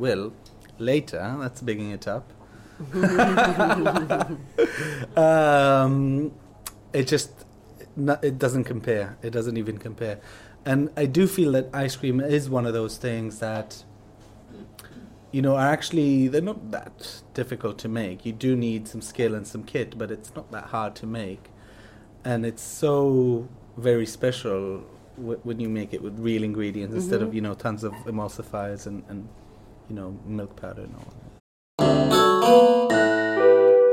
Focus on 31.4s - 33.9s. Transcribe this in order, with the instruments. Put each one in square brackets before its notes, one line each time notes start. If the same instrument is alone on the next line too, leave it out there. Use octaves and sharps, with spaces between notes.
[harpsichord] D2 C3 [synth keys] G3
[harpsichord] F#4 A4 C#5
A#3 B3
[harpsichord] A2 [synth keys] F#6 A#6
[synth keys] G4 B4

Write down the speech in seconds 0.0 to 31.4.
will later. That's bigging it up. um, it just it doesn't compare. It doesn't even compare. And I do feel that ice cream is one of those things that you know are actually they're not that difficult to make. You do need some skill and some kit, but it's not that hard to make. And it's so very special w- when you make it with real ingredients mm-hmm. instead of you know tons of emulsifiers and, and you know milk powder and all.